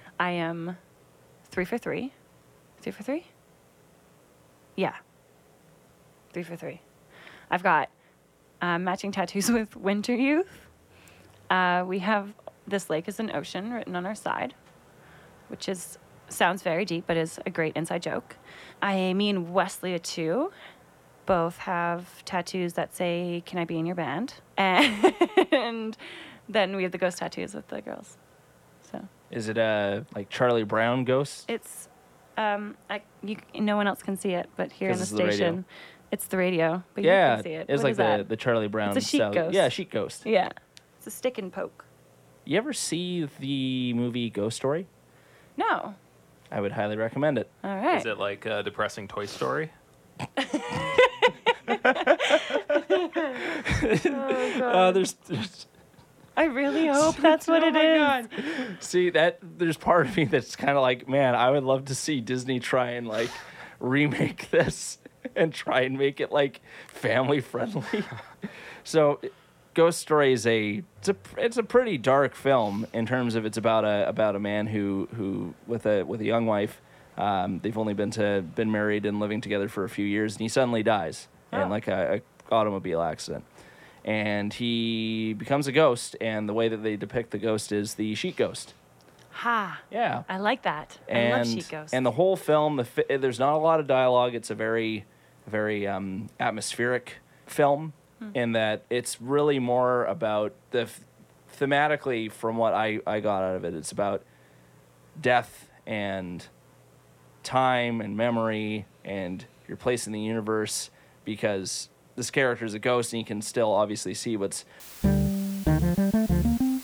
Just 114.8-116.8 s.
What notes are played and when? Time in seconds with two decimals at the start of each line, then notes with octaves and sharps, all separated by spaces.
115.04 D2 D3 G3
115.67 D2 D3 D#3
115.82 F3
115.98 G3
116.13 A3
116.29 D2 D3 F3
116.45 A#3
116.60 C4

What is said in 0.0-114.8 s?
I am three for three. Three for three. Yeah. Three for three. I've got uh, matching tattoos with Winter Youth. Uh, we have this lake is an ocean written on our side, which is sounds very deep, but is a great inside joke. I mean Westleya too. Both have tattoos that say "Can I be in your band?" and then we have the ghost tattoos with the girls. So Is it uh like Charlie Brown ghost? it's um, I, you, no one else can see it, but here in the it's the radio. station, it's the radio. But yeah, you can see it. it's What like is the that? the Charlie Brown. It's a sheet style- ghost. Yeah, sheet ghost. yeah, it's a stick and poke. You ever see the movie Ghost Story? No, I would highly recommend it. all right. Is it like a depressing Toy Story? Uh, there's, there's I really hope that's what Oh it is. God. See that there's part of me that's kind of like, man, I would love to see Disney try and like remake this and try and make it like family friendly. so, Ghost Story is a it's a it's a pretty dark film in terms of it's about a about a man who who with a with a young wife. Um, they've only been to been married and living together for a few years, and he suddenly dies Oh. in like a, a automobile accident and he becomes a ghost and the way that they depict the ghost is the sheet ghost Ha! yeah I like that. I and love sheet ghosts. and the whole film the fi- there's not a lot of dialogue it's a very very um, atmospheric film Hmm. in that it's really more about the f- thematically from what I, I got out of it it's about death and time and memory and your place in the universe because this character is a ghost and he can still obviously see what's